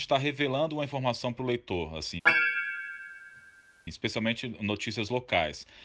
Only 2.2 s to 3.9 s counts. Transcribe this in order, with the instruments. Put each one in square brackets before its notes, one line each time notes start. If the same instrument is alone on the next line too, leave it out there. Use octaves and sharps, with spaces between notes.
[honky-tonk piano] F6 G6 G#6 C#7 D7 E7